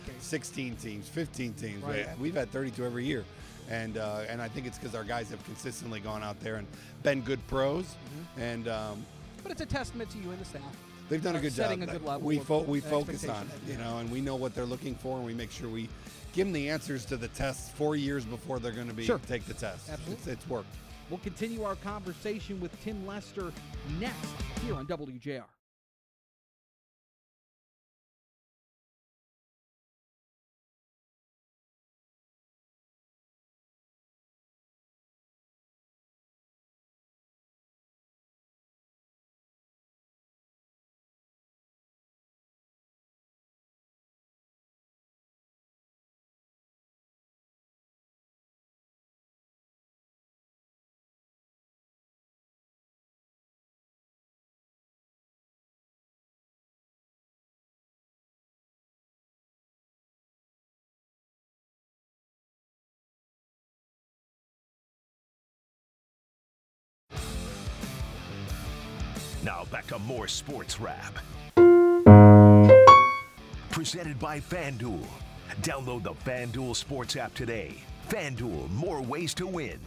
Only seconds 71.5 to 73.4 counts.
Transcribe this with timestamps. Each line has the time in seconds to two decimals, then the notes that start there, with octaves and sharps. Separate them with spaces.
71.57 F4
72.06 G#2
72.69 C5
72.87 C#6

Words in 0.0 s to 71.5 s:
the case. 16 teams, 15 teams. Right. We- We've had 32 every year. And, uh, and I think it's because our guys have consistently gone out there and been good pros, Mm-hmm. and um, but it's a testament to you and the staff. They've done a good setting job. a good level We fo- we focus on it, you know, and we know what they're looking for, and we make sure we give them the answers to the tests four years before they're going to be Sure. take the test. Absolutely. It's, it's worked. We'll continue our conversation with Tim Lester next here on WJR. To more sports wrap.